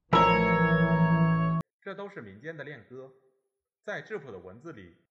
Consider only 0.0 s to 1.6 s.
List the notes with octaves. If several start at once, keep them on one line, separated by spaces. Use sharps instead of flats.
A1 E3 F3 A#4 C#5 A#5 B5 E6